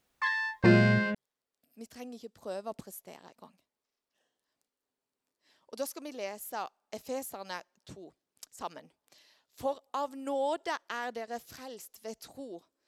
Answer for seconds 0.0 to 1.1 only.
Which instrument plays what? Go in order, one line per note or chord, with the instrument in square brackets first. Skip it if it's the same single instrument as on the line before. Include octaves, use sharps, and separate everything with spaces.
[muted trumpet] A5 [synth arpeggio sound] C6 G#6 A#6
[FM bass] A#2 [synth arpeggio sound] F#3 F4 [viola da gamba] G#3 [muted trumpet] C5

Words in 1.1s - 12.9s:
Vi trenger ikke prøve å prestere engang. Og Da skal vi lese Efeserne 2 sammen. For av nåde er dere frelst ved tro,